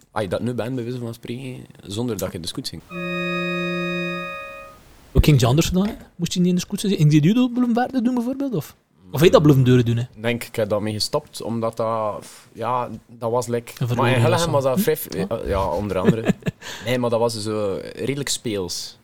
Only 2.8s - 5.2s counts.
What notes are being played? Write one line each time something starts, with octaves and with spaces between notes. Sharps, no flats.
F3 C#5 D#5 D#6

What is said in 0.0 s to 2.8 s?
Als je dat nu bent, bij wijze van spreken, zonder dat je de scoot ging.